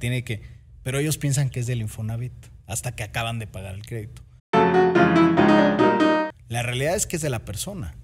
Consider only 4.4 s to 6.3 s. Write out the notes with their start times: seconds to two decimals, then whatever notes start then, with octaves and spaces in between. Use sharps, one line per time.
4.53 F2 C#3 F#3 A3 A4
4.74 F#4
4.95 F2 C#3 E3 G#3 F4
5.16 E4
5.37 C#2 C#3 F3 G#3 D#4
5.48 D#4
5.58 D4
5.78 A#2 G3 A#3 D#4
6.00 D#4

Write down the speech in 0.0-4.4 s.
tiene que... Pero ellos piensan que es del Infonavit hasta que acaban de pagar el crédito.